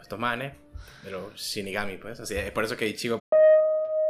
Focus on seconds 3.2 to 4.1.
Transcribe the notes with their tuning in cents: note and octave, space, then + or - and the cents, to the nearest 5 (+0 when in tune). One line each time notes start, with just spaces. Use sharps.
D#5 +5